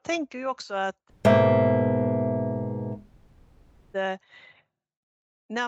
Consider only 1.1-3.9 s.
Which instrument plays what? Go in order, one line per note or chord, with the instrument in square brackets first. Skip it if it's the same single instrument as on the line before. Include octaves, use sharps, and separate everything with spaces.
[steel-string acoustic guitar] G#2 B2 A#3 E5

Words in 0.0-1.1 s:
tänker ju också att